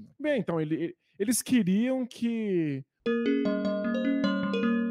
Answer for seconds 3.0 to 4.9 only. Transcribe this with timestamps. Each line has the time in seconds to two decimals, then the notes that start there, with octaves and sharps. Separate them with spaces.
3.06 A#3 A#4
3.26 C#4 G#4
3.45 G3 D#5
3.65 G3 D#5
3.84 A#3
3.94 C5
4.05 C#4
4.24 G3 C#5
4.43 G3
4.53 A#4
4.63 A#3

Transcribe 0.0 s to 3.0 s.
Né? Bem, então ele, eles queriam que